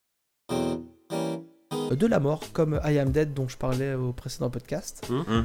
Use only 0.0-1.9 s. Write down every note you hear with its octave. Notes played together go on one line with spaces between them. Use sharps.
E2 B2 F#3 A3 C4
E3 G3 A#3 C#4
D#3 G#3 B3 D#4